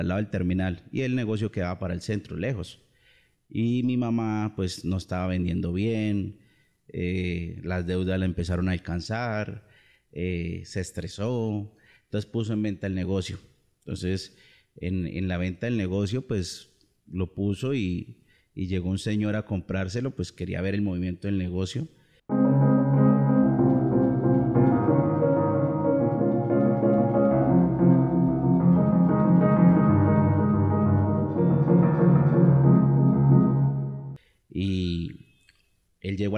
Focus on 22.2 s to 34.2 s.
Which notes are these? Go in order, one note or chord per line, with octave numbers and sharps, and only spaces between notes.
G#3 C4
C#3
G#3 C4
C#3
G#3 C4
C#3
G#3 C4
C2
A#2 G3 C4 F4
C2
A#2 G3 C4 F4
C2
A#2 G3 C4 F4
C2
A#2 G3 C4 F4
G#2
D#3 A#3 C#4
G#2
D#3 A#3 C#4
G#2
D#3 A#3 C#4
G#2
D#3 A#3 C#4
A#2
G#3 C#4 F4
A#2
G#3 C#4 F4
A#2
G#3 C#4 F4
A#2
G#3 C#4 F4
C2
C3 F3
C2
C3 F3
C2
C3 F3
C2
C3 F3
F2
D#3 G#3 D#4
F2
D#3 G#3 D#4
F2
D#3 G#3 D#4
F2
D#3 G#3 D#4
G2
D#3 G#3 D#4
G2
D#3 G#3 D#4
G2
D#3 G#3 D#4
G2
D#3 G#3 D#4
D#2
C#3 F3 A#3
D#2
C#3 F3 A#3
D#2
C#3 F3 A#3
D#2
C#3 F3 A#3
C#2
C3 F3 G#3
C#2
C3 F3 G#3
C#2
C3 F3 G#3
C#2